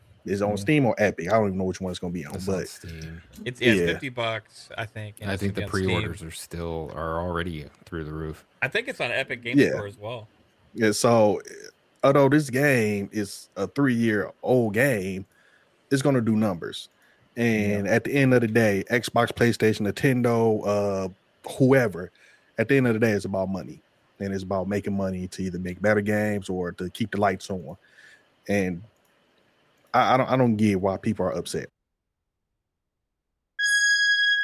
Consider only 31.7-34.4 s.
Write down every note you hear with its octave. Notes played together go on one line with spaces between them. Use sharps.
G#6